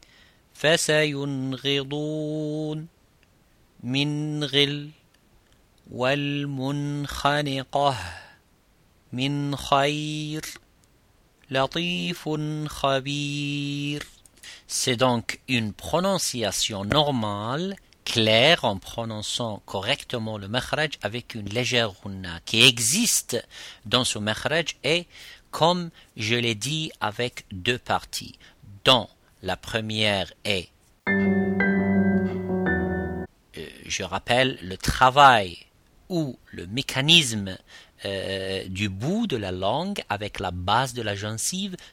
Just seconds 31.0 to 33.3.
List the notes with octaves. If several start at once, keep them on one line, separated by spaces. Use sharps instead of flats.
G2 A6 C7
F#3
F#3
G2 G6 B6
G2
F#3
F#3
F#3
F#3
E2 F#6 A6
E2
F#3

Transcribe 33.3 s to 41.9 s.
euh, je rappelle, le travail ou le mécanisme euh, du bout de la langue avec la base de la gencive